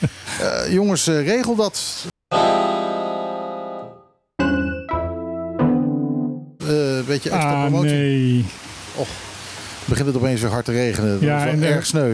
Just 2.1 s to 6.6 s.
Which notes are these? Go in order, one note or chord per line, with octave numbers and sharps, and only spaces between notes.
F3 G3 G#3 C4 D#4 E4
E2 G2 C#4 C5 F#6 E7
F2 E4 E5
D3 E3 B3 C4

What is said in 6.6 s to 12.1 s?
Eh weet je, extra Ah, promotie. nee. Begint het opeens weer hard te regenen. Dat Ja, is en, eh, erg sneu.